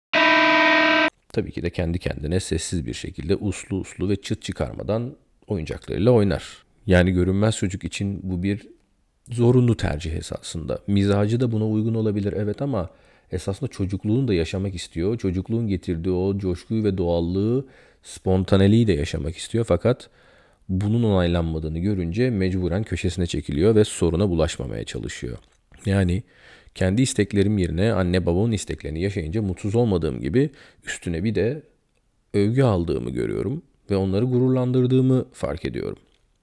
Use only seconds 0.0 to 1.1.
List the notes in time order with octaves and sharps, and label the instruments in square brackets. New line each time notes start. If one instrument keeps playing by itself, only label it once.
[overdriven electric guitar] D#4 E4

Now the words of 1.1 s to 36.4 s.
Tabii ki de kendi kendine sessiz bir şekilde uslu uslu ve çıt çıkarmadan oyuncaklarıyla oynar. Yani görünmez çocuk için bu bir zorunlu tercih esasında. Mizacı da buna uygun olabilir evet ama esasında çocukluğunu da yaşamak istiyor. Çocukluğun getirdiği o coşkuyu ve doğallığı, spontaneliği de yaşamak istiyor. Fakat bunun onaylanmadığını görünce mecburen köşesine çekiliyor ve soruna bulaşmamaya çalışıyor. Yani kendi isteklerim yerine anne babamın isteklerini yaşayınca mutsuz olmadığım gibi üstüne bir de övgü aldığımı görüyorum ve onları gururlandırdığımı fark ediyorum.